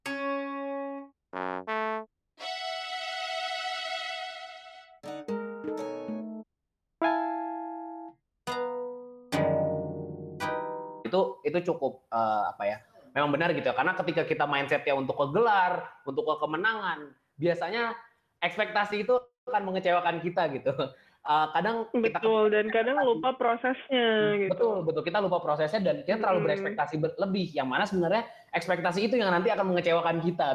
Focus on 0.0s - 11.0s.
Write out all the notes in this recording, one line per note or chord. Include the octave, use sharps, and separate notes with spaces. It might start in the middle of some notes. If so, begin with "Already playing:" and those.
C#4
F#2
A3
E5 F#5
D3 D#4 F#5
G#3 A#4
D#4 A4
B2 C#5 G#5
A3
E4 F5 G#5 A5
B3 F5 A#5
F#2 D3 D#3 F3 G3 G#3
D#4 E4 G4 B4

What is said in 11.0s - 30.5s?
Itu itu cukup uh, apa ya memang benar gitu ya. Karena ketika kita mindsetnya untuk ke gelar, untuk ke kemenangan, biasanya ekspektasi itu akan mengecewakan kita gitu. Uh, kadang betul kita, dan kadang lupa prosesnya hmm, gitu. Betul, betul. Kita lupa prosesnya dan kita terlalu hmm. berekspektasi lebih. Yang mana sebenarnya ekspektasi itu yang nanti akan mengecewakan kita.